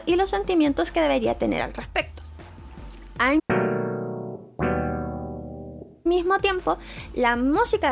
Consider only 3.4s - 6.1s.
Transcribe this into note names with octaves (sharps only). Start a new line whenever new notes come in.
B2 D#3 F#3 G3 A3 A#3
D#2 B2 F#3 G3 B3